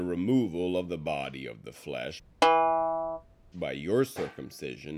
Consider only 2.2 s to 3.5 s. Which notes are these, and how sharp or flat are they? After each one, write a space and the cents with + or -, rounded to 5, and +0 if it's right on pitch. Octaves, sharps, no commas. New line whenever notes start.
E3 -15